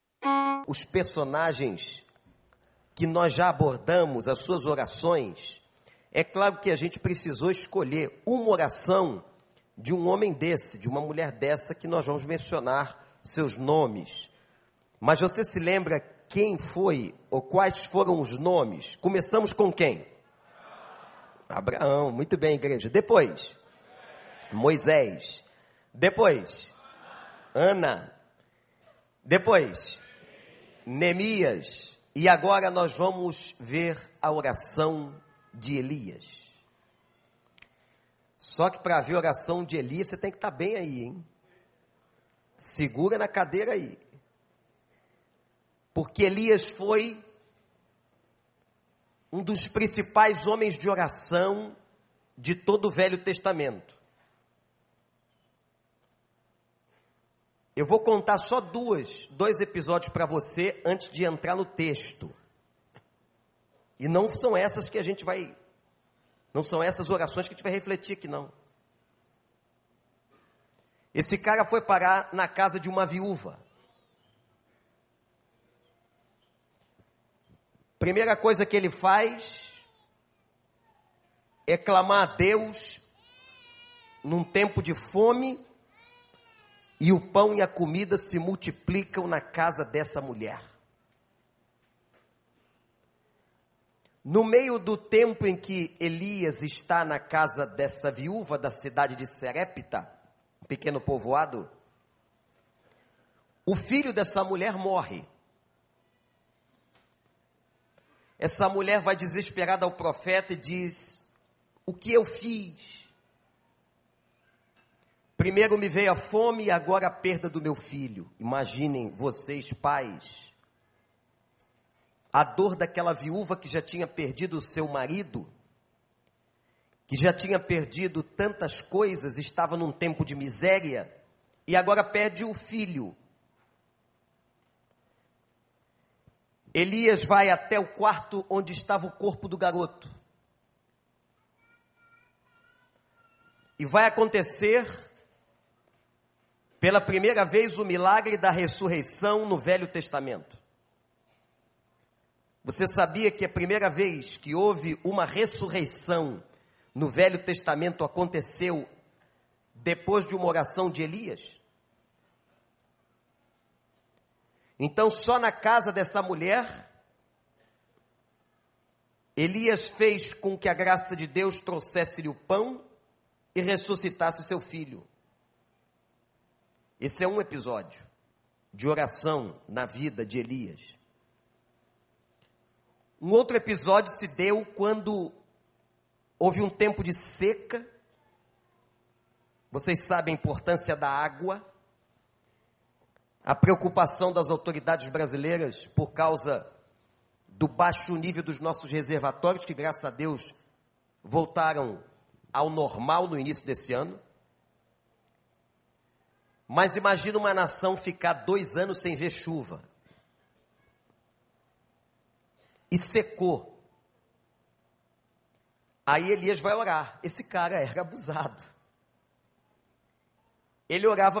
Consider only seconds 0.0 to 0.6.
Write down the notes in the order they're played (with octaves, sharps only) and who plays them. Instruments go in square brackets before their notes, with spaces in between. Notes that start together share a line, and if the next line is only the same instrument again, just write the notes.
[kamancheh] C#4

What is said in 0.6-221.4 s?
os personagens que nós já abordamos, as suas orações? É claro que a gente precisou escolher uma oração de um homem desse, de uma mulher dessa, que nós vamos mencionar seus nomes. Mas você se lembra quem foi ou quais foram os nomes? Começamos com quem? Abraão, muito bem, igreja. Depois, Moisés. Depois, Ana. Depois, Neemias. E agora nós vamos ver a oração de Elias. Só que para ver a oração de Elias, você tem que estar tá bem aí, hein? Segura na cadeira aí. Porque Elias foi um dos principais homens de oração de todo o Velho Testamento. Eu vou contar só duas, dois episódios para você antes de entrar no texto. E não são essas que a gente vai não são essas orações que a gente vai refletir aqui, não. Esse cara foi parar na casa de uma viúva. Primeira coisa que ele faz é clamar a Deus num tempo de fome e o pão e a comida se multiplicam na casa dessa mulher. No meio do tempo em que Elias está na casa dessa viúva da cidade de Serepta, um pequeno povoado, o filho dessa mulher morre. Essa mulher vai desesperada ao profeta e diz: O que eu fiz? Primeiro me veio a fome e agora a perda do meu filho. Imaginem vocês, pais a dor daquela viúva que já tinha perdido o seu marido, que já tinha perdido tantas coisas, estava num tempo de miséria e agora perde o filho. Elias vai até o quarto onde estava o corpo do garoto. E vai acontecer pela primeira vez o milagre da ressurreição no Velho Testamento. Você sabia que a primeira vez que houve uma ressurreição no Velho Testamento aconteceu depois de uma oração de Elias? Então, só na casa dessa mulher, Elias fez com que a graça de Deus trouxesse-lhe o pão e ressuscitasse o seu filho. Esse é um episódio de oração na vida de Elias. Um outro episódio se deu quando houve um tempo de seca. Vocês sabem a importância da água. A preocupação das autoridades brasileiras por causa do baixo nível dos nossos reservatórios, que graças a Deus voltaram ao normal no início desse ano. Mas imagina uma nação ficar dois anos sem ver chuva e secou. Aí Elias vai orar. Esse cara era abusado. Ele orava